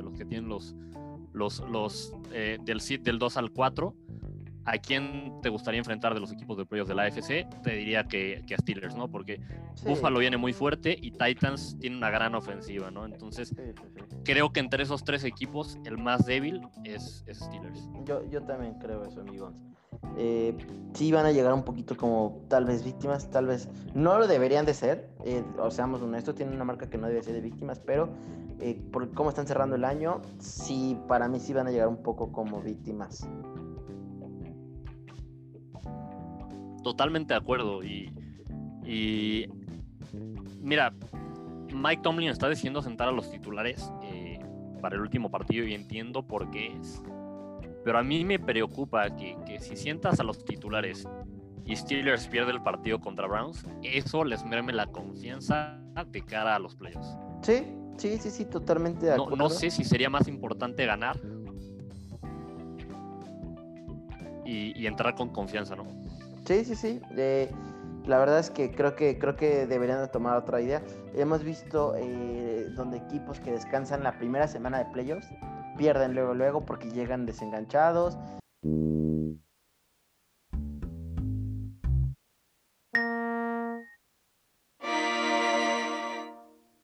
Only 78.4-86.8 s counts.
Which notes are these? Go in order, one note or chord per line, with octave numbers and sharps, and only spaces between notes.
D#2
D2
E2
G#1
C2
A#3 A#6
A#3 D#4 F4 D5 B6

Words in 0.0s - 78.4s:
los que tienen los, los, los eh, del, del 2 al 4? ¿A quién te gustaría enfrentar de los equipos de playoffs de la AFC? Te diría que, a Steelers, ¿no? Porque Buffalo viene muy fuerte y Titans tiene una gran ofensiva, ¿no? Entonces, creo que entre esos tres equipos, el más débil es, Steelers. Yo, yo también creo eso, amigos. Eh, sí van a llegar un poquito como tal vez víctimas, tal vez no lo deberían de ser, eh, o seamos honestos, tienen una marca que no debe ser de víctimas, pero eh, por cómo están cerrando el año, sí, para mí sí van a llegar un poco como víctimas. Totalmente de acuerdo. Y, y mira, Mike Tomlin está decidiendo sentar a los titulares eh, para el último partido y entiendo por qué es. Pero a mí me preocupa que, que, si sientas a los titulares y Steelers pierde el partido contra Browns, eso les merme la confianza de cara a los playoffs. Sí, sí, sí, sí, totalmente de acuerdo. No, no sé si sería más importante ganar y, y entrar con confianza, ¿no? Sí, sí, sí. la verdad es que creo que creo que deberían de tomar otra idea. Hemos visto eh, donde equipos que descansan la primera semana de playoffs pierden luego luego porque llegan desenganchados.